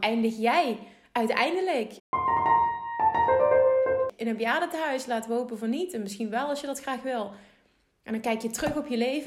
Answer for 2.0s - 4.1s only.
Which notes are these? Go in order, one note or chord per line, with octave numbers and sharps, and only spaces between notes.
C6
A#5
C6
A#5
A5
A#5
C5
D5
C5
C5